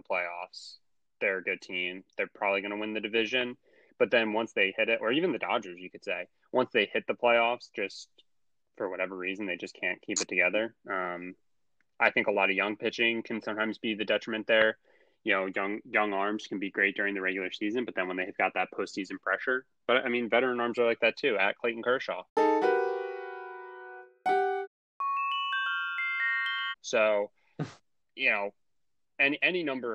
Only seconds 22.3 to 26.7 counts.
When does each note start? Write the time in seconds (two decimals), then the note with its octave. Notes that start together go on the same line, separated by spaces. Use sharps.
22.37 D#4 G#4 A4
22.61 F#4 G4 A#4 B4
24.26 G4 F#5
25.00 C#6
25.17 E7
25.32 F#7
25.53 G6
25.66 F6
25.98 C7
26.20 A#6
26.46 G7
26.58 F#7